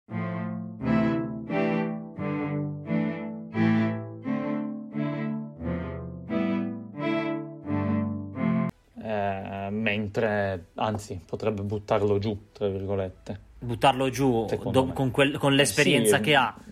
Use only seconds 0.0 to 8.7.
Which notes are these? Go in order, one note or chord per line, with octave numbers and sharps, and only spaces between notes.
A2 F3 A3
D2 C3 E3 A3 E4
E3 A3 D4 G4
G2 D3 G3
E3 A3 D4
A2 E3 A3 E4 G4
D3 A3 C4
D3 A3 E4
E2 C3 F3
A2 G3 B3 E4
D3 A3 E4
G2 D3 A3
C3 F3 A3